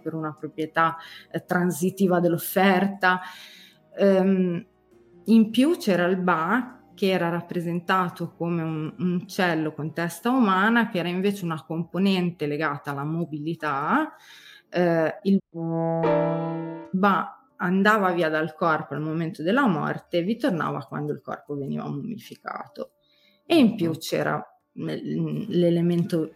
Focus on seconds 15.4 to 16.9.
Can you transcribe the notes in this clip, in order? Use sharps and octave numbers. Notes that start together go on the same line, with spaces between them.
E3
D4 E4 A#4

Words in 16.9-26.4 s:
Ba andava via dal corpo al momento della morte e vi tornava quando il corpo veniva mummificato. E in più c'era l'elemento